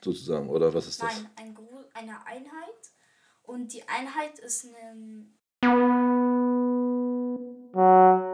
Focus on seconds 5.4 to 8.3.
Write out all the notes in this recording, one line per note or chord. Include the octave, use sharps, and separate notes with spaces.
B3
F#3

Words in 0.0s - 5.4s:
sozusagen, oder was ist das? Nein, ein, eine Einheit. Und die Einheit ist eine